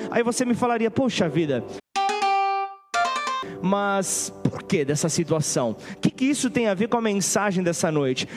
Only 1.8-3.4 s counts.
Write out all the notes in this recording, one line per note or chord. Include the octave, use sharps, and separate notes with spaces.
G4
G#4
G4
D5 F5
C5 D#5
D5
C5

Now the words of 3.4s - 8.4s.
mas por que dessa situação? O que, que isso tem a ver com a mensagem dessa noite?